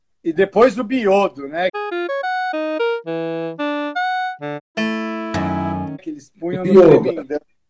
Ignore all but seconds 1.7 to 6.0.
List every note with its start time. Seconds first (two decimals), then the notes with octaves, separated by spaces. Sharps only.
1.75 G#4
1.92 F4
2.09 C#5
2.23 F#5
2.53 D#4
2.79 A#4
3.06 E3
3.59 D4
3.96 F#5
4.41 D3
4.77 A3 E4
5.34 F#2 D#3 C#4 E5